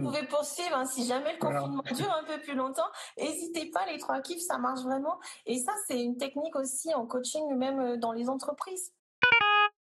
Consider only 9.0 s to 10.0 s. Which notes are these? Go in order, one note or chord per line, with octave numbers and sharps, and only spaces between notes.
B4
A#4
G#4